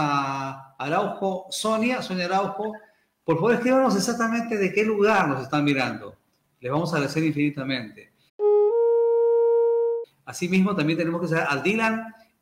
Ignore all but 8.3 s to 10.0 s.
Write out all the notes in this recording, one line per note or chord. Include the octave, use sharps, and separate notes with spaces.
G#4
A#4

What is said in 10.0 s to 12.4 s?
Asimismo, también tenemos que saber al Dylan